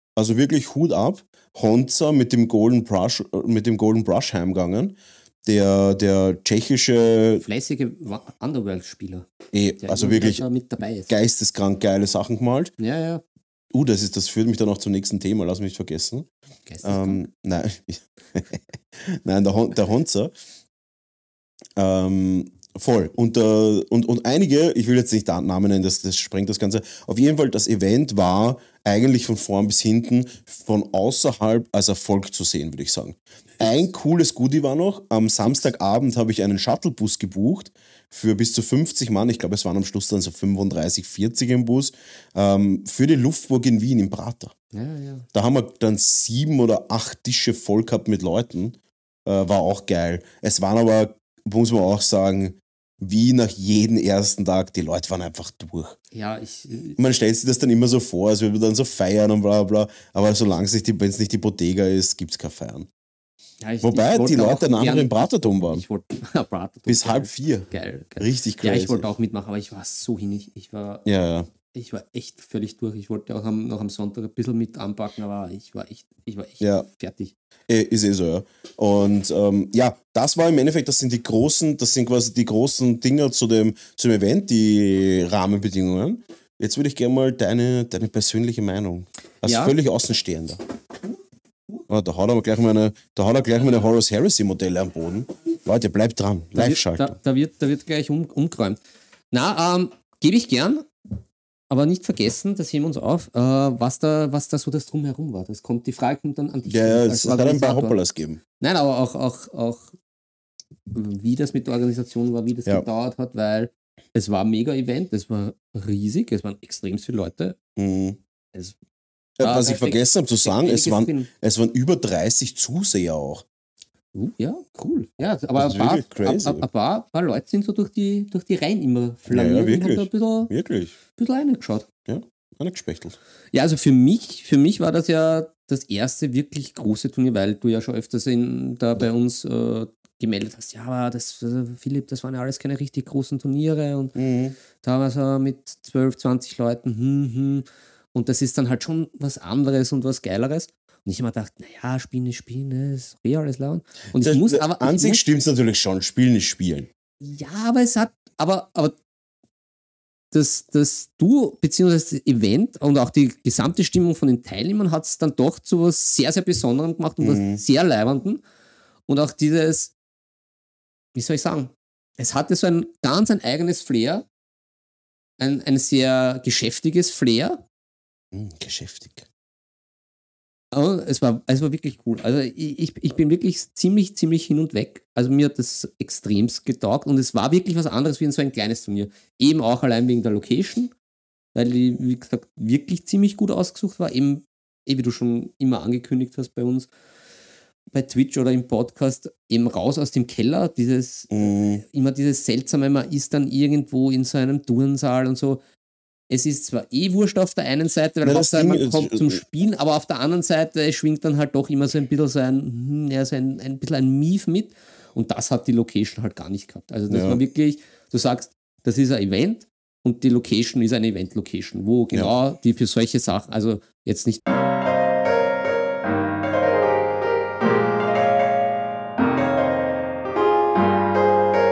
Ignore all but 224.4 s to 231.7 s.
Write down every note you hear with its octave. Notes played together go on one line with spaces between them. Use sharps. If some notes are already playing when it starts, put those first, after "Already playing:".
C3 G3 A#3 C#5 F5
F5
C5 D#5
A#4 C#5
A#4 C#5
G2 D#3 A#3
C#5 F5
C5 D#5
A#4 C#5
G#4 C5
G4 A#4
G4 A#4
A#2 F3 G#3 G4 A#4
F5
D#5
C#5 F5
C#5 F5
F2 C3 D#3 A#3
C#5 F5
C5 D#5
G4
F4 G#4
G2 G3 A#3 F4 G#4
G#4 C5
A#4 C#5